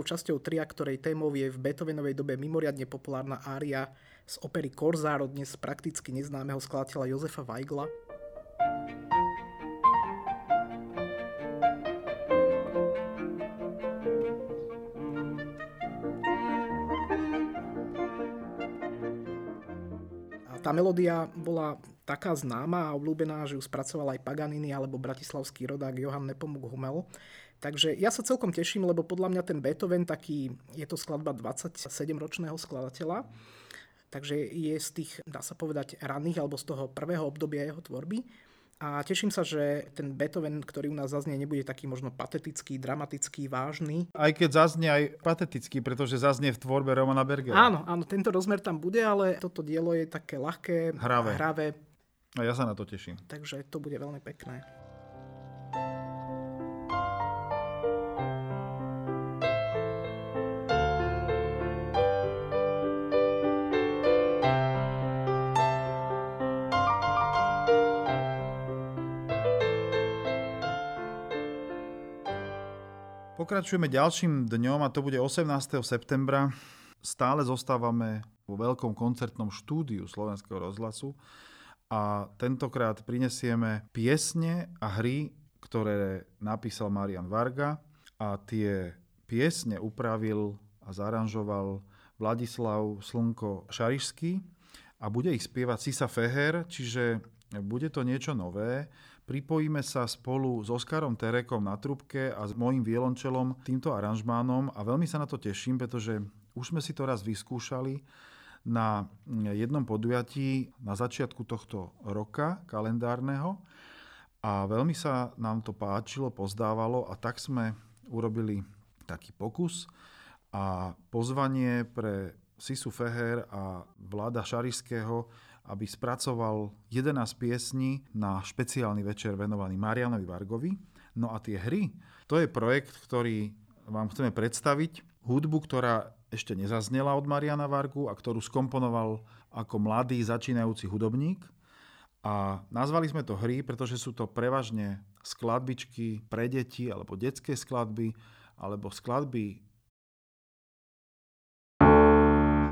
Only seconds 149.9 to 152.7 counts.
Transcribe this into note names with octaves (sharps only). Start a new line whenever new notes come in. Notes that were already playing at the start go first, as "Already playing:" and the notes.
D2 D3